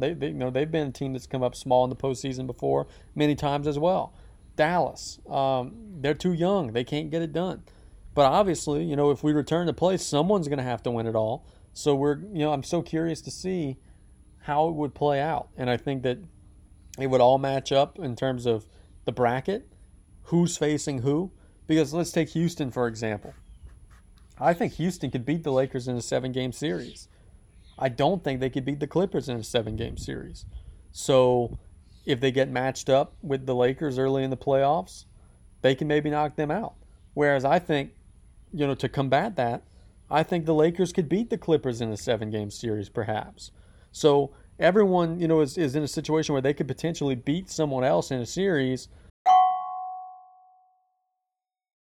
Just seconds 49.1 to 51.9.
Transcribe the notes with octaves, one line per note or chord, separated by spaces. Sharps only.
F5 F#5 G#5 C6 C#6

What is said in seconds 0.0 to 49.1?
They, they, you know, they've been a team that's come up small in the postseason before many times as well. Dallas, um, they're too young. They can't get it done. But obviously, you know, if we return to play, someone's going to have to win it all. So we're, you know, I'm so curious to see how it would play out. And I think that it would all match up in terms of the bracket, who's facing who. Because let's take Houston, for example. I think Houston could beat the Lakers in a seven game series. I don't think they could beat the Clippers in a seven game series. So if they get matched up with the Lakers early in the playoffs, they can maybe knock them out. Whereas I think you know, to combat that, I think the Lakers could beat the Clippers in a seven game series, perhaps. So everyone, you know, is, is in a situation where they could potentially beat someone else in a series,